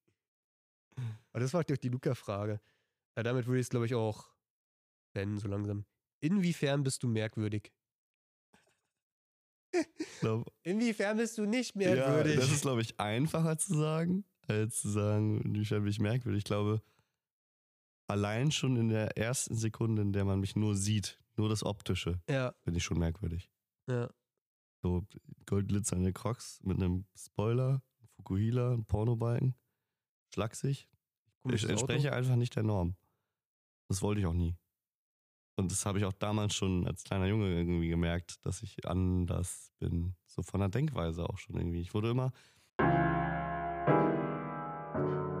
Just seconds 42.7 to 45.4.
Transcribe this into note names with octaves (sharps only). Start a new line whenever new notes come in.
C#2 C#3 E3
D#3 G3 B3 E4 G#4
F#2 D3 F#3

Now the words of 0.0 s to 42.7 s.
Aber das war doch die Luca-Frage. Ja, damit würde ich es, glaube ich, auch beenden, so langsam. Inwiefern bist du merkwürdig? Glaub, Inwiefern bist du nicht ja, merkwürdig? das ist, glaube ich, einfacher zu sagen, als zu sagen, inwiefern bin ich merkwürdig. Ich glaube, allein schon in der ersten Sekunde, in der man mich nur sieht, nur das Optische, ja, bin ich schon merkwürdig. ja. So goldglitzernde Crocs mit einem Spoiler, Fukuhila, ein Pornobalken, schlaksig. Ich entspreche Auto. einfach nicht der Norm. Das wollte ich auch nie. Und das habe ich auch damals schon als kleiner Junge irgendwie gemerkt, dass ich anders bin. So von der Denkweise auch schon irgendwie. Ich wurde immer,